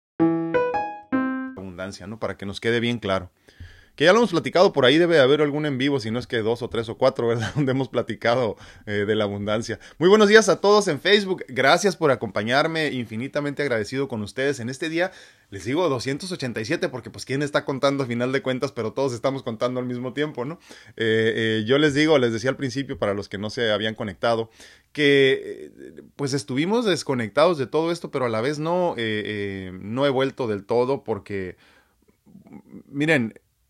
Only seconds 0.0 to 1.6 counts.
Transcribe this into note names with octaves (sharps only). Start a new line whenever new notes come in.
E3
B4
G#5
C4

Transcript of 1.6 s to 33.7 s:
abundancia, ¿no? Para que nos quede bien claro. Que ya lo hemos platicado, por ahí debe haber algún en vivo, si no es que dos o tres o cuatro, ¿verdad? Donde hemos platicado eh, de la abundancia. Muy buenos días a todos en Facebook. Gracias por acompañarme. Infinitamente agradecido con ustedes en este día les digo 287 porque pues quién está contando a final de cuentas, pero todos estamos contando al mismo tiempo, ¿no? Eh, eh, yo les digo, les decía al principio para los que no se habían conectado, que pues estuvimos desconectados de todo esto, pero a la vez no, no he vuelto del todo porque, miren,